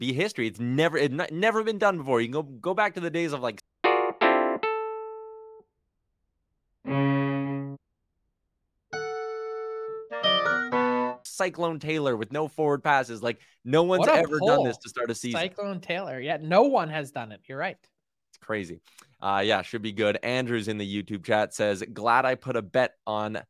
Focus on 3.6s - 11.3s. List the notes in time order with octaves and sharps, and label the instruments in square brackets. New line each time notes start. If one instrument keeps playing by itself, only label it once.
[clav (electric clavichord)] F4 F#4 G#4 A#4 D5
C4 D4 E4 F4 G4 A4
A4
[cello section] C#3
[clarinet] A4 [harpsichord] F#5
[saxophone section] A#3 [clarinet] D5
[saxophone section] C#3 F3 D5 [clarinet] F#3 [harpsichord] D#5 [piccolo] G7
[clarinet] B3 [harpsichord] A#4 [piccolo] F#6
[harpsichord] B2 [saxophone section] B3 [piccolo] A5 [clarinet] B5